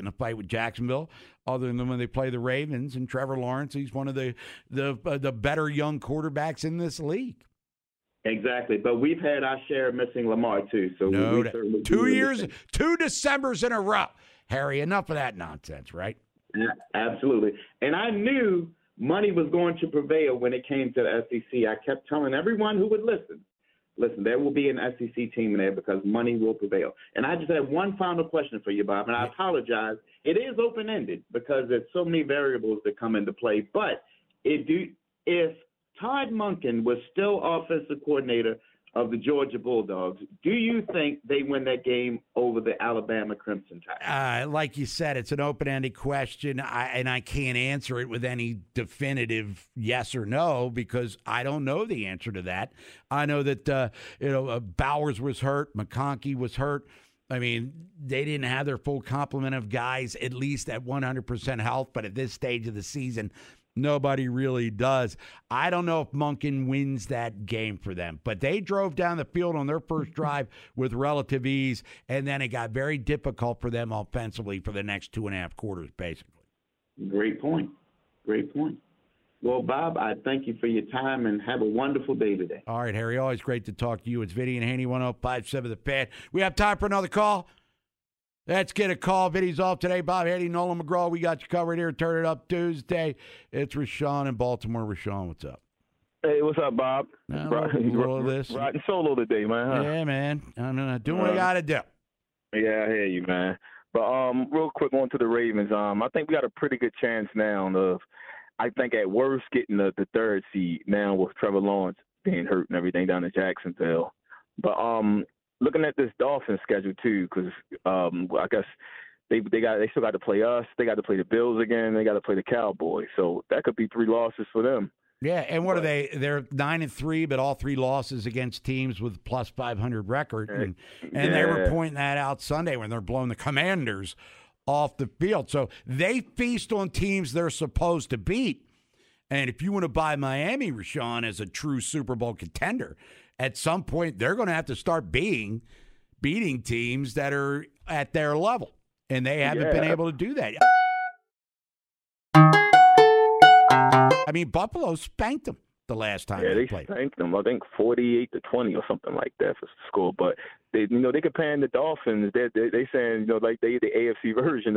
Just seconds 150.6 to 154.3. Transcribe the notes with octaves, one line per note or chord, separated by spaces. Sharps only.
F#5
D#3
G#4
F#5
A4
F#5
C3
C3
C5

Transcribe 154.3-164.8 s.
I mean, Buffalo spanked them the last time Yeah, they they played. spanked them. I think forty-eight to twenty or something like that for the score. But they, you know, they comparing the Dolphins. They they they saying you know like they the AFC version